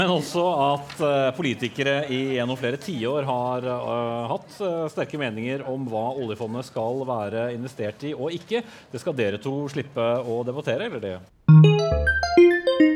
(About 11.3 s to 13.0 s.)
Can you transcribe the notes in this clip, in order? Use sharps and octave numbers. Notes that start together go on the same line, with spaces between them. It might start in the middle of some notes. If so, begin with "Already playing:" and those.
D#3
G#4
E5
D2
G6
F5
F4
A6
C5
D#4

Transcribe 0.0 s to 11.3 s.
Men også at eh, politikere i en og flere tiår har uh, hatt eh, sterke meninger om hva oljefondet skal være investert i og ikke. Det skal dere to slippe å debattere, eller det